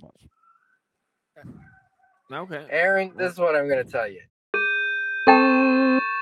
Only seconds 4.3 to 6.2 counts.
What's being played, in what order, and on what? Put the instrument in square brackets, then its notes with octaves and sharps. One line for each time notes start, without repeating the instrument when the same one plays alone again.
[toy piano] G#4 [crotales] G6 D#7
[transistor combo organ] C4 [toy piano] A4 G5 A5 [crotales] C#6 A6 E7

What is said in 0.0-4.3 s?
much. Okay. Aaron, this is what I'm going to tell you.